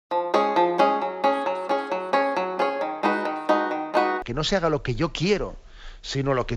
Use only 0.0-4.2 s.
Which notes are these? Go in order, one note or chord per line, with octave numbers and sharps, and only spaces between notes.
F3
G#3 C#4 G#4 C#5
F3
G#3 C#4 G#4 C#5
F#3
C#4 G#4 C#5
F#3
C#4 G#4 C#5
F#3
C#4 G#4 C#5
F#3
C#4 G#4 C#5
D#3
G#3 D#4 F#4 B4
D#3
G#3 D#4 F#4 B4
D#3
G#3 D#4 F#4 B4